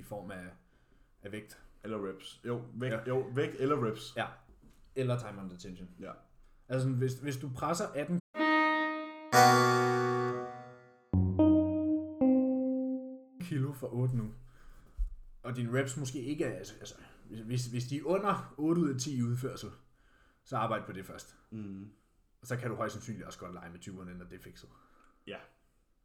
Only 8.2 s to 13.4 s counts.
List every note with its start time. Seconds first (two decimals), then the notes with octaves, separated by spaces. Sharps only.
8.36 D#4
9.33 B2 A#3 F#4 B4 F#5 G5
11.14 F#2
11.39 D#4
12.21 C4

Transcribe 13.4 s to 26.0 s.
kilo for 8 nu, og dine reps måske ikke er, altså, altså hvis, hvis de er under 8 ud af 10 i udførsel, så arbejde på det først. Mm. Og så kan du højst sandsynligt også godt lege med 20'erne, når det er fikset. Ja.